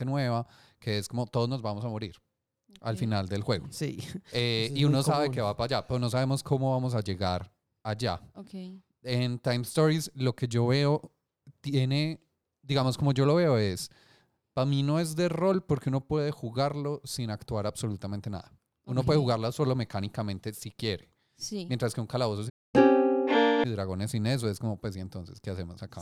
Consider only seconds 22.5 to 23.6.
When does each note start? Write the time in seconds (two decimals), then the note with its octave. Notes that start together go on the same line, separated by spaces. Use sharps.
22.75 C4 C#4 G4
23.28 A#3 D4